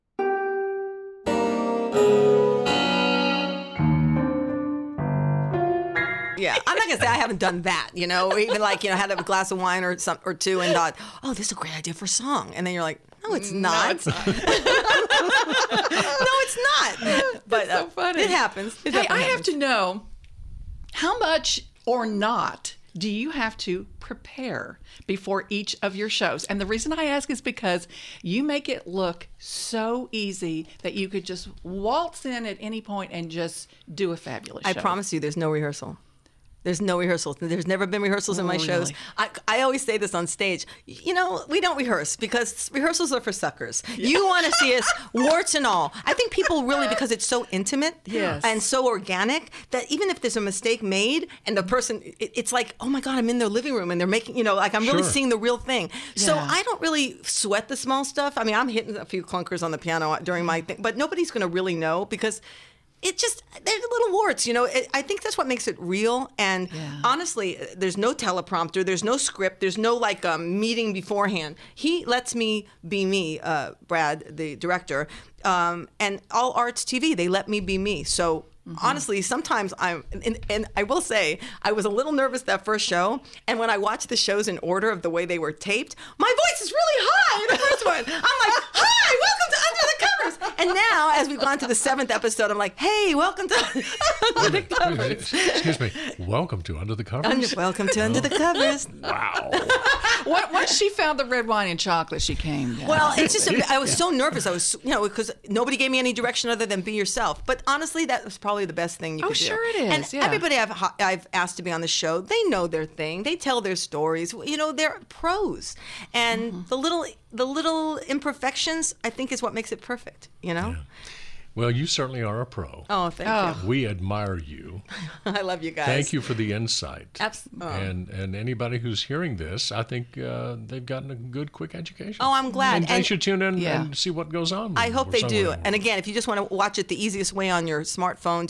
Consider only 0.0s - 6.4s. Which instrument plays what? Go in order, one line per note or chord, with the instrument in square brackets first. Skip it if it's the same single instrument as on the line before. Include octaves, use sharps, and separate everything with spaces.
[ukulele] G4
[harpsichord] G3 D4 [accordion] A#3 [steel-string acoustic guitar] C4 D#4 A#4
[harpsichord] G#2 C#3 D#5 [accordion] B3
[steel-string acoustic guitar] F#3 D4 [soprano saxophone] C#4 [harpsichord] F4 B4
[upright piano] D#2 C#7
C4 D4
D4
G1
F4 F#4
F6 G#6 A#6 C7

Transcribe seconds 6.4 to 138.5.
Yeah, I'm not gonna say I haven't done that. You know, or even like you know, had a glass of wine or some or two and thought, oh, this is a great idea for a song, and then you're like, no, it's not. it's not. no, it's not. But so uh, it happens. It hey, I have to know how much or not do you have to prepare before each of your shows? And the reason I ask is because you make it look so easy that you could just waltz in at any point and just do a fabulous I show. promise you, there's no rehearsal. There's no rehearsals. There's never been rehearsals in my Oh, shows. really? I, I always say this on stage. You know, we don't rehearse because rehearsals are for suckers. You want to see us warts and all. I think people really, because it's so intimate Yes. and so organic, that even if there's a mistake made and the person, it, it's like, oh my God, I'm in their living room and they're making, you know, like I'm really seeing the real thing. So I don't really sweat the small stuff. I mean, I'm hitting a few clunkers on the piano during my thing, but nobody's going to really know because it just they're little warts you know? It, i think that's what makes it real. And honestly there's no teleprompter there's no script there's no like um, meeting beforehand. He lets me be me uh, brad the director. Um, and all arts tv they let me be me. So Honestly, sometimes I'm, and, and I will say, I was a little nervous that first show. And when I watched the shows in order of the way they were taped, my voice is really high in the first one. I'm like, hi, welcome to Under the Covers. And now, as we've gone to the seventh episode, I'm like, hey, welcome to Under the Covers. Excuse me. Welcome to Under the Covers. Under, welcome to Under the Covers. wow. What- Once she found the red wine and chocolate, she came. down. Well, it's just, a, I was so nervous. I was, you know, because nobody gave me any direction other than be yourself. But honestly, that was probably the best thing you Oh, could do. Oh, sure it is, And yeah. everybody I've, I've asked to be on the show, they know their thing. They tell their stories. You know, they're pros. And Mm-hmm. the little, the little imperfections, I think, is what makes it perfect. You know? Well, you certainly are a pro. Oh, thank you. We admire you. I love you guys. Thank you for the insight. Abs- oh. And and anybody who's hearing this, I think uh, they've gotten a good, quick education. Oh, I'm glad. And they And- should tune in Yeah. and see what goes on. I hope they do. songwriting. And again, if you just want to watch it the easiest way on your smartphone,